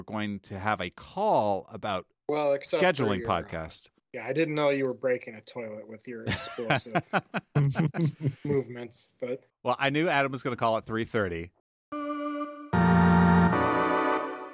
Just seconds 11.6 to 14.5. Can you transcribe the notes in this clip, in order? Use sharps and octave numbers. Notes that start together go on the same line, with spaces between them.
D4
F2 A#2 F3 G3 A3 A#5
C#4 D#4 F#4 A4 B4 D5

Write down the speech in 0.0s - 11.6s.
going to have a call about Well, scheduling your, uh, podcast. Yeah, I didn't know you were breaking a toilet with your explosive movements, but Well, I knew Adam was going to call at 3:30,